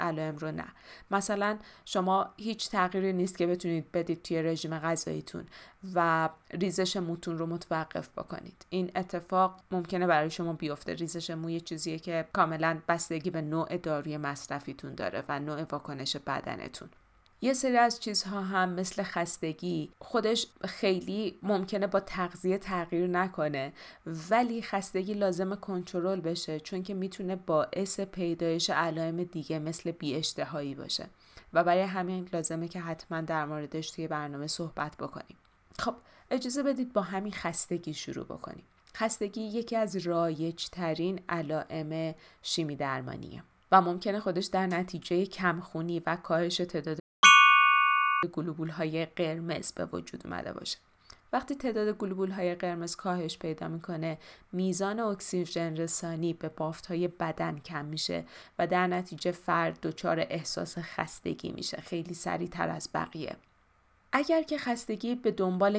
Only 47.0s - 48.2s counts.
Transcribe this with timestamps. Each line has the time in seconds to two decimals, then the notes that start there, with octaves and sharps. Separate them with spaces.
47.23 C#6 D6 F#6 C#7 D#7 F7